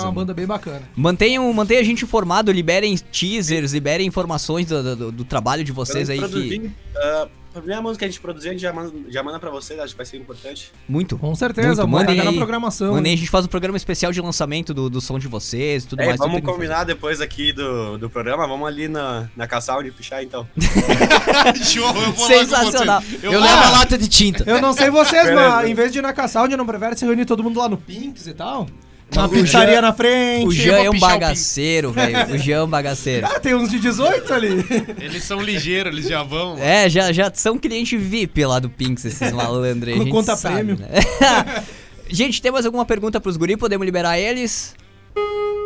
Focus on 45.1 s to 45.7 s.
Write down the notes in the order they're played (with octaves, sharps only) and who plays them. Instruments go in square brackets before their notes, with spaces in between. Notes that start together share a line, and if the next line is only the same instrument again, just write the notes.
[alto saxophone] G#4